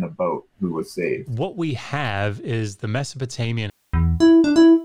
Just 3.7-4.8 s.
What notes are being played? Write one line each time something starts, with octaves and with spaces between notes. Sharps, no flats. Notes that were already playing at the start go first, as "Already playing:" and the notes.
E2
E4
D4
E4